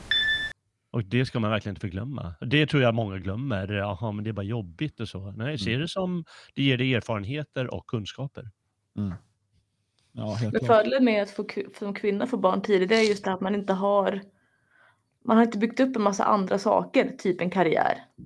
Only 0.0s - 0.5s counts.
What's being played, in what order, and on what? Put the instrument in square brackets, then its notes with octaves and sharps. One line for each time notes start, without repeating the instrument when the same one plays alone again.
[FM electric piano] A6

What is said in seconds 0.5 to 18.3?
Och det ska man verkligen inte förglömma. Det tror jag många glömmer. Jaha, men det är bara jobbigt och så. Nej, se Mm. det som det ger dig erfarenheter och kunskaper. Ja, Men fördelen med att få, som kvinna få barn tidigt är just det att man inte har man har inte byggt upp en massa andra saker, typ en karriär.